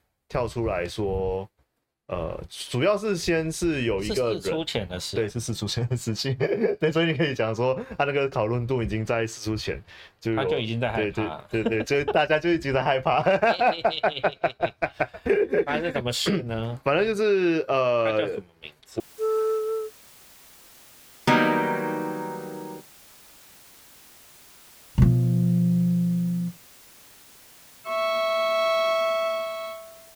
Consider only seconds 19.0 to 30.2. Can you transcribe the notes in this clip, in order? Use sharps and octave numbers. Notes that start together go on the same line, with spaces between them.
A4
D#3 F#3 G3 A#3 B3 D#4
B2 F3
E5 C#6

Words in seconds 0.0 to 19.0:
跳出来说。呃，主要是先是有一个出钱的事，对，是事出钱的事情，对，所以你可以讲说，他那个讨论度已经在事出前就他就已经在害怕，对对对，就大家就已经在害怕。还是什么事呢？反正就是呃，字？